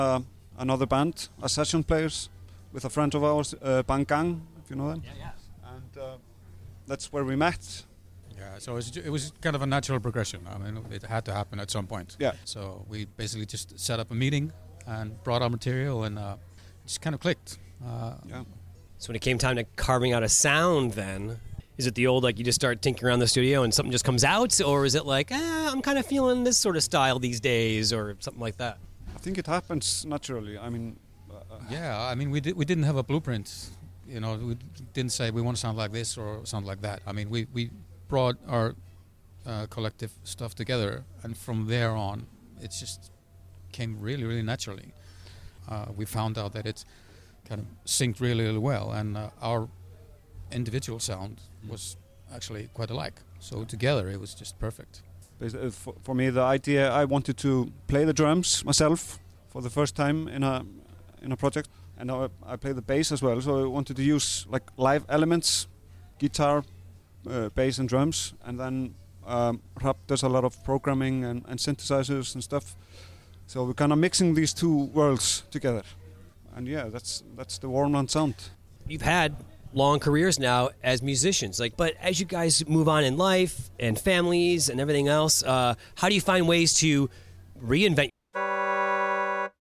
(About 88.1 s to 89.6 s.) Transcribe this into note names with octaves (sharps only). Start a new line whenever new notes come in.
G3 B4 C#5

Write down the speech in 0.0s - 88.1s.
uh, another band as session players with a friend of ours, uh, Bang Gang, if you know them. Yeah, yeah. And uh, that's where we met. Yeah. So it was, it was kind of a natural progression. I mean, it had to happen at some point. Yeah. So we basically just set up a meeting and brought our material and uh, just kind of clicked. Uh, Yeah. So when it came time to carving out a sound, then is it the old like you just start tinkering around the studio and something just comes out, or is it like ah, I'm kind of feeling this sort of style these days, or something like that? I think it happens naturally. I mean, uh, Yeah, I mean, we did, we didn't have a blueprint. You know, we didn't say we want to sound like this or sound like that. I mean, we we brought our uh, collective stuff together, and from there on, it just came really, really naturally. Uh, we found out that it kind of synced really, really well, and uh, our individual sound was actually quite alike. So together, it was just perfect. uh, for, for me, the idea I wanted to play the drums myself for the first time in a in a project, and I, I play the bass as well. So I wanted to use like live elements, guitar, uh, bass, and drums, and then um, Rap does a lot of programming and, and synthesizers and stuff. So we're kind of mixing these two worlds together, and yeah, that's that's the Warmland sound. You've had long careers now as musicians, like, but as you guys move on in life and families and everything else, uh, how do you find ways to reinvent